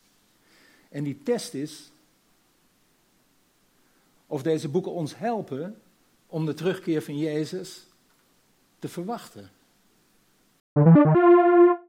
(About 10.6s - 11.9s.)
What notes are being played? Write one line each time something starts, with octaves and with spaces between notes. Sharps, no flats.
D3
E3
D4
D#3
F4